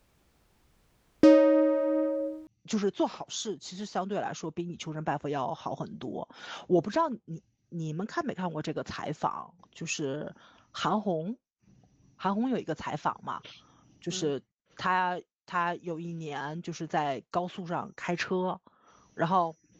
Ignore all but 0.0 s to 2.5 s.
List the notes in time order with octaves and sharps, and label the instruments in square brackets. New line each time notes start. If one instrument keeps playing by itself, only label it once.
[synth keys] D#4 [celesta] C#5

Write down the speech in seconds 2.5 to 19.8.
就是做好事，其实相对来说比你求神拜佛要好很多。我不知道你你们看没看过这个采访，就是韩红，韩红有一个采访嘛，就是她她有一年就是在高速上开车，然后